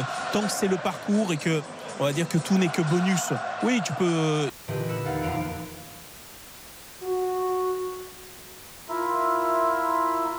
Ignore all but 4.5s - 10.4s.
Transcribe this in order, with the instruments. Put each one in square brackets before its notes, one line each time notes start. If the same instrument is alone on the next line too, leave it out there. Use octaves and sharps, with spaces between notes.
[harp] A#2 D3 E3 G4 B4 D#5
B5 E6 F#6 C#7
D#2 D#4 F5 F#5 A6
D#1 F2 B3 F5 D7
[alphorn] F#4
[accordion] E4 F4 A#4 E5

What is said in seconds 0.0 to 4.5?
tant que c'est le parcours et que on va dire que tout n'est que bonus. Oui, tu peux.